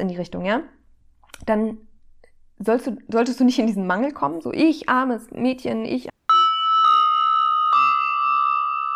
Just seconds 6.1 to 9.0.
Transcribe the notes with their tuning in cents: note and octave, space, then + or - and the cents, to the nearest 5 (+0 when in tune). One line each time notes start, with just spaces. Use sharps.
E6 -15
D#6 -5
D6 -5